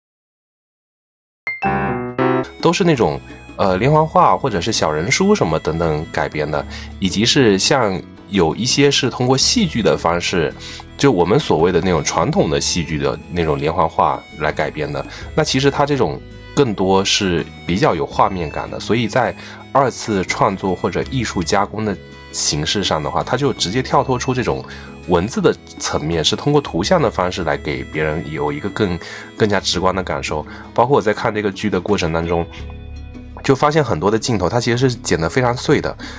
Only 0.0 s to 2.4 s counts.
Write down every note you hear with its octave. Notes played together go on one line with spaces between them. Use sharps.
C7
C#2 G3 G5 E7
B2
C3 E4 F#4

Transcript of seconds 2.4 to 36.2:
都是那种呃连环画或者是小人书什么等等改编的，以及是像有一些是通过戏剧的方式。就我们所谓的那种传统的戏剧的那种连环画来改编的，那其实它这种更多是比较有画面感的，所以在二次创作或者艺术加工的形式上的话，它就直接跳脱出这种文字的层面，是通过图像的方式来给别人有一个更更加直观的感受。包括我在看这个剧的过程当中，就发现很多的镜头它其实是剪得非常碎的。